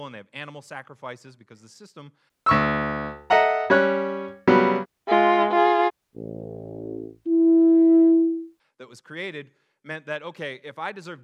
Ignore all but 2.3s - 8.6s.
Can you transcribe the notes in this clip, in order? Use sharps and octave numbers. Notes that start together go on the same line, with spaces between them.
D2 C#6 E6
A4 D#5 E5 F#5 A#5
G3 C#4 C#5 F#6
C#3 F#3 G3 B3
G#3 F4
F4 G#4
A1
E4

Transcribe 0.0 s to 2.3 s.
and they have animal sacrifices because the system